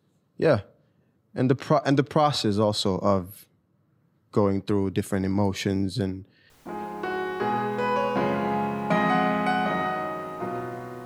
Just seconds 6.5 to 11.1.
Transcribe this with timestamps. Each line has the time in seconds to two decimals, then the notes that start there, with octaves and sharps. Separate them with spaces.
6.66 G#2 F3 G#3
7.03 F#4
7.40 B2 G#3 G#4
7.78 B4
7.96 C#5
8.15 F#2 C#3 F3 G#3
8.90 F2 F3 G#3 D#5
9.10 F#5
9.46 F#5
9.65 F#2 D#3 F#3 D#5
10.40 B2 F#3 F4